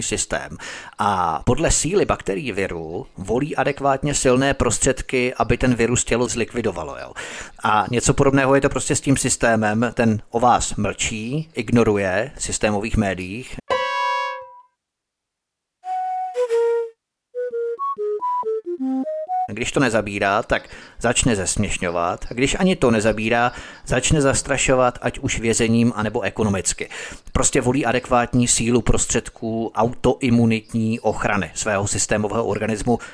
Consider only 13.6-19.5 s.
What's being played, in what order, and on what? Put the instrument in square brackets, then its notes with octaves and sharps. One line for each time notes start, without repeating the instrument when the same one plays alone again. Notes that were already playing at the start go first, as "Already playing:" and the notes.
[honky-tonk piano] C5 [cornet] C#5 [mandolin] B5
[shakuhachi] F#5
B4
A#4
[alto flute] B4
A#4
C#6
G#4
B5
A4
F4
C4
D#5
F#5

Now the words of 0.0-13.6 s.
systém. A podle síly bakterií viru volí adekvátně silné prostředky, aby ten virus tělo zlikvidovalo. Jo. A něco podobného je to prostě s tím systémem. Ten o vás mlčí, ignoruje systémových médiích.